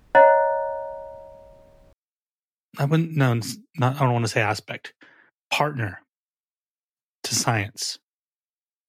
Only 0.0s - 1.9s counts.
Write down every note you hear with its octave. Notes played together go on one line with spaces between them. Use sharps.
C#5 D#5 F#5 A#5 F#6 A6